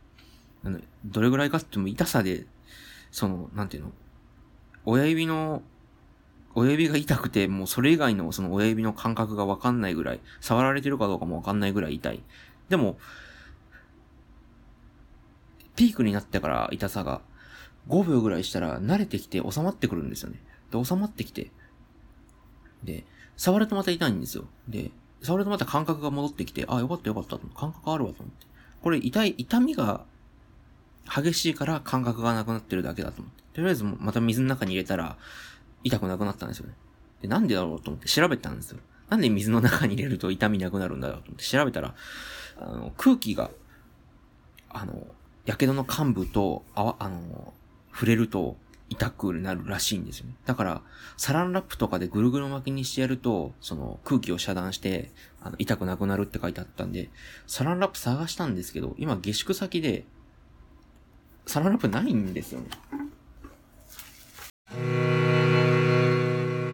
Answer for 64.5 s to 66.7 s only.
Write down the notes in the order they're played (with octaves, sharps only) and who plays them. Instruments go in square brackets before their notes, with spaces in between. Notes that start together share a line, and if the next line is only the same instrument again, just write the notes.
[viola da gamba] B2 D#3